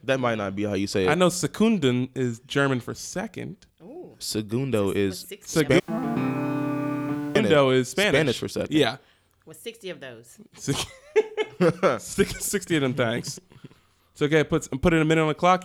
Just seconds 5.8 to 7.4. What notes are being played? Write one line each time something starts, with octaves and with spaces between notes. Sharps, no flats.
E3 A3
C4
D3 A#3
C3 E3 C4
D4
D3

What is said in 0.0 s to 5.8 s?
That might not be how you say it. I know Secunden is German for second. Ooh, Segundo is 60 of Spanish.